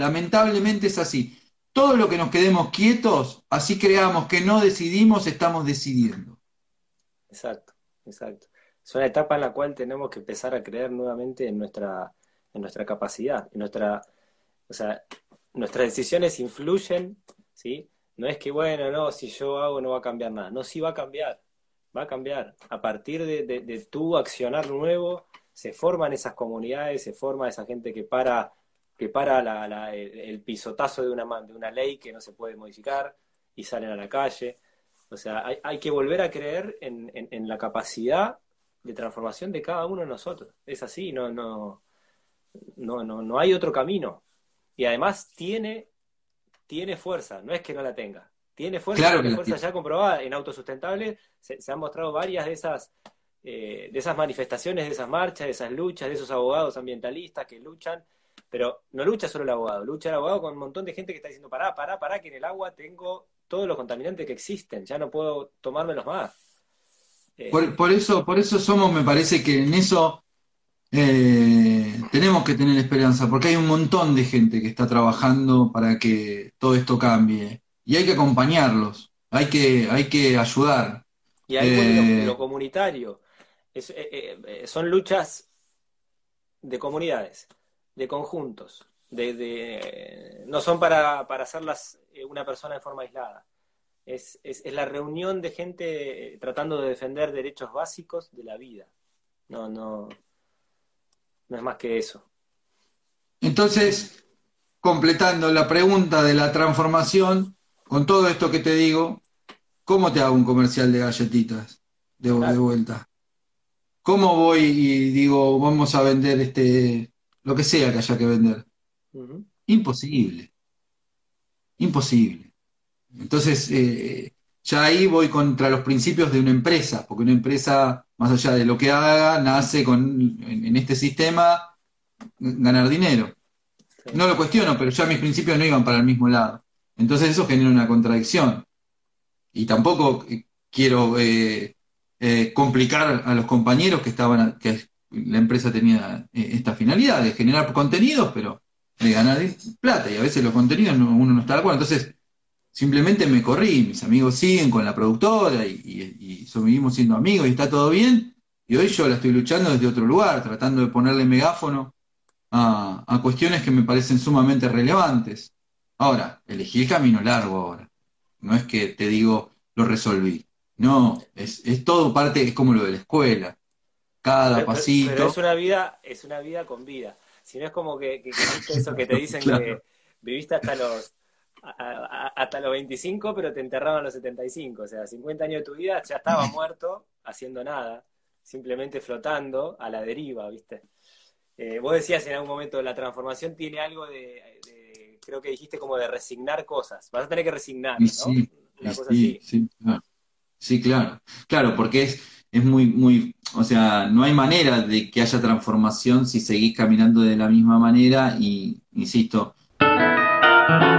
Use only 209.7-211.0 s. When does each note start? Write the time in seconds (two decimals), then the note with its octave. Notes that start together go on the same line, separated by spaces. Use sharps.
209.81 D4 A4
209.97 B3 E4
210.17 D#5
210.43 F4 A#4 D#5 F5 F#5
210.69 E3
210.81 C#4 F4 F#4 A4 B4